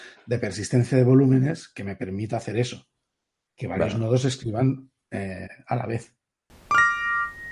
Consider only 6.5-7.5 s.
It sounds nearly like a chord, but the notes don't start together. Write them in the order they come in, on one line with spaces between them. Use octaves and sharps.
D6 F6 A#6